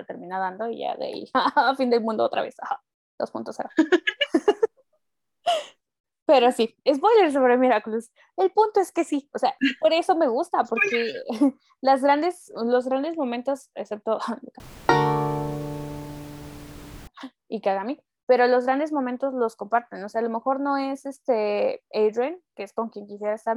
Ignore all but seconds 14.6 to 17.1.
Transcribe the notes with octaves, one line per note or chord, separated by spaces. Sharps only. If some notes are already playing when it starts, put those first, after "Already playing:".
D3 A3 F#4 A#4 D5